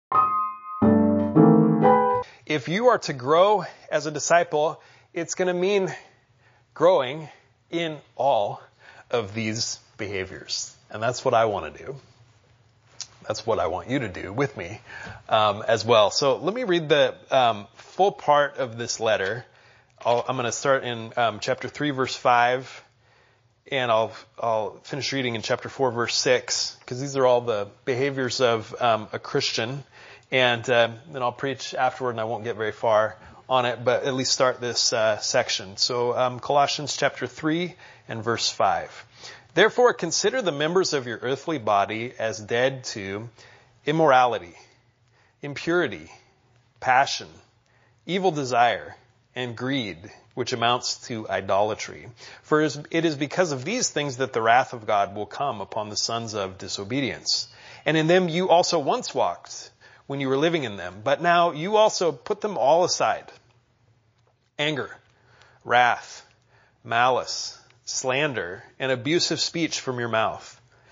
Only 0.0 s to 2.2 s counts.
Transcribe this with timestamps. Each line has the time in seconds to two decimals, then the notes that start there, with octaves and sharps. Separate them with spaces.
0.12 C6 D#6
0.82 G2 G3 A3 D4
1.35 D#3 E3 A3 A#3 C4
1.82 G#4 B4 G5 G#5 B5